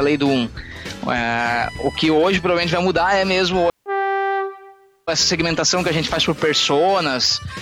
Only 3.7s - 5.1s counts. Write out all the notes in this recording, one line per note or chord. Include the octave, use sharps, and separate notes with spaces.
G4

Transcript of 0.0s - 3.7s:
lei do 1. É, o que hoje provavelmente vai mudar é mesmo